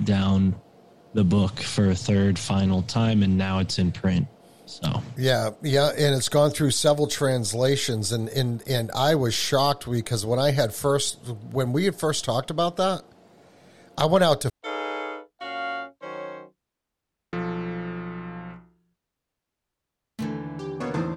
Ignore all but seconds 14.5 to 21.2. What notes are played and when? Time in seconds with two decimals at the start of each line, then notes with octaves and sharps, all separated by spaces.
14.65 D#4 G#4 A4 B4 C#5 F5
15.40 A#2 C#4 F#4 F5
16.02 D#3 F#3 C#4 C5 C#5
17.33 B1 F3 A4
20.19 D#2 D3 E3 A3
20.59 G4
20.80 B2 A#3 B3 C#5
20.94 E2 A2 D#3 C5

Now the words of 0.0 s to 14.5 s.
down the book for a third final time, and now it's in print. So, Yeah, yeah, and it's gone through several translations, and and and I was shocked because when I had first when we had first talked about that, I went out to